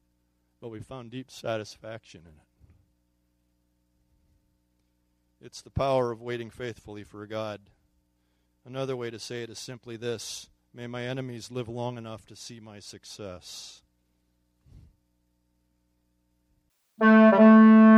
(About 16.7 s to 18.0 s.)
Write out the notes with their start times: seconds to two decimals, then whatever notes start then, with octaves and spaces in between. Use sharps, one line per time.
17.00 A3
17.31 G3
17.38 A3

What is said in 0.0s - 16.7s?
but we found deep satisfaction in it. It's the power of waiting faithfully for a God. Another way to say it is simply this May my enemies live long enough to see my success.